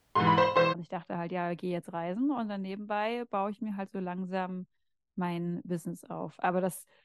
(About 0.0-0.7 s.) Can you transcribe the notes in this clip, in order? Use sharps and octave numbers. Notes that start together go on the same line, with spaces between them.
G#2 E3 C6
B5
C5 C6
E3 C5 C6